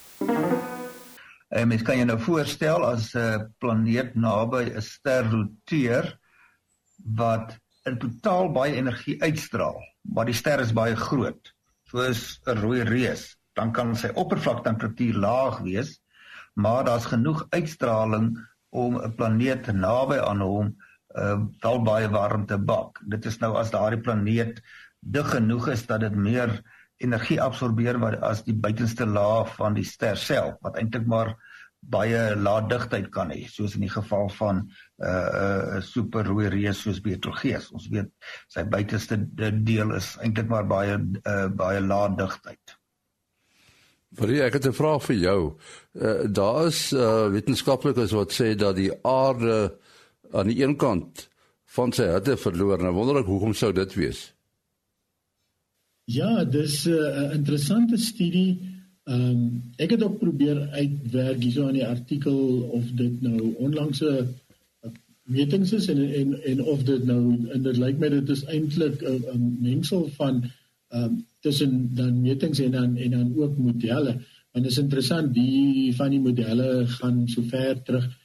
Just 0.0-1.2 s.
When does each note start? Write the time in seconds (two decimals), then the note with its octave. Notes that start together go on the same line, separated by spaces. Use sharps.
0.21 G3
0.28 A#3
0.36 D#3
0.43 F3
0.51 B3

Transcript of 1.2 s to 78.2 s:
En mens kan jy nou voorstel as 'n uh, planeet naby 'n ster roteer wat in totaal baie energie uitstraal, maar die ster is baie groot, soos 'n rooi reus, dan kan sy oppervlaktemperatuur laag wees, maar daar's genoeg uitstraling om 'n planeet naby aan hom uh, wel baie warm te bak. Dit is nou as daardie planeet dig genoeg is dat dit meer energie absorbeer wat as die buitenste laag van die ster self wat eintlik maar baie lae digtheid kan hê soos in die geval van 'n uh, 'n uh, super rooi reus soos Betelgeuse ons weet sy buitenste deel is eintlik maar baie uh, baie lae digtheid Vir ek het 'n vraag vir jou. Uh, daar is uh, wetenskaplikes wat sê dat die aarde aan die een kant van sy hitte verloor. Nou wonder ek hoekom sou dit wees? Ja, dis 'n uh, interessante studie. Ehm um, ek het ook probeer uitwerk hierso in die artikel of dit nou onlangse metings is en en en of dit nou en dit lyk my dit is eintlik 'n 'n mengsel van ehm um, tussen dan metings en dan en dan ook modelle. En dit is interessant die van die modelle gaan so ver terug